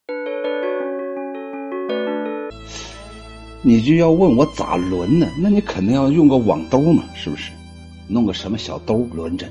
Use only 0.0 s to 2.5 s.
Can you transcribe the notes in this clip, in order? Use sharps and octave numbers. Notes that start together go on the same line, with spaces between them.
D4 B4
A4 C#5
D4 B4 D5
F#4 C#5
C#4
F#4
C#4
A4
C#4
F#4
A3 B4 D5
D4
A4